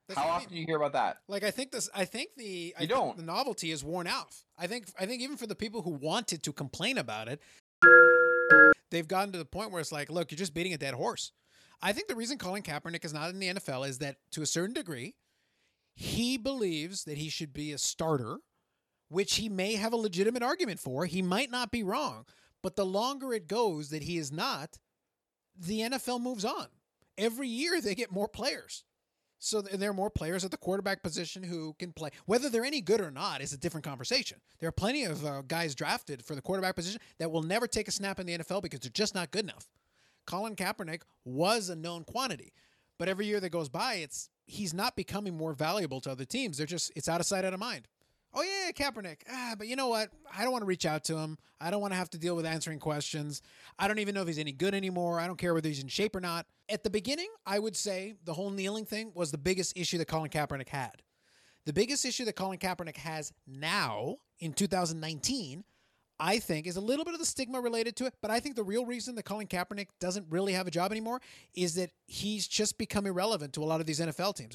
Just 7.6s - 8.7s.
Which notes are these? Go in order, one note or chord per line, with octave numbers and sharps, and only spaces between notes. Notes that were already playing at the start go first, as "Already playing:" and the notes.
F4 B4 F6 G#6
D#4 A#4 C#5 F6 G#6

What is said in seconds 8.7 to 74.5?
they've gotten to the point where it's like, look, you're just beating a dead horse. I think the reason Colin Kaepernick is not in the NFL is that to a certain degree, he believes that he should be a starter, which he may have a legitimate argument for. He might not be wrong, but the longer it goes that he is not, the NFL moves on. Every year they get more players. So there are more players at the quarterback position who can play. Whether they're any good or not is a different conversation. There are plenty of uh, guys drafted for the quarterback position that will never take a snap in the NFL because they're just not good enough. Colin Kaepernick was a known quantity, but every year that goes by, it's he's not becoming more valuable to other teams. They're just it's out of sight, out of mind. Oh yeah, Kaepernick. Ah, but you know what? I don't want to reach out to him. I don't want to have to deal with answering questions. I don't even know if he's any good anymore. I don't care whether he's in shape or not. At the beginning, I would say the whole kneeling thing was the biggest issue that Colin Kaepernick had. The biggest issue that Colin Kaepernick has now in 2019 I think, is a little bit of the stigma related to it. But I think the real reason that Colin Kaepernick doesn't really have a job anymore is that he's just become irrelevant to a lot of these NFL teams.